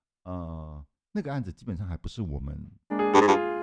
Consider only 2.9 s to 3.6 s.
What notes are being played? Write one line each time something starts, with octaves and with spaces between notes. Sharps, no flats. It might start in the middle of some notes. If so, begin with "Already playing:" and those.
Already playing: G#3 A#3 D4
G#4
G2 G#4
G#2
G2 F4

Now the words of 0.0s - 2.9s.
呃那个案子基本上还不是我们